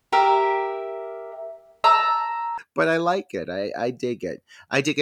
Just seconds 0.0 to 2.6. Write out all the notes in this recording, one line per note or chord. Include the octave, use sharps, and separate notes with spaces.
G4 A#4 E5
A5 A#5 E6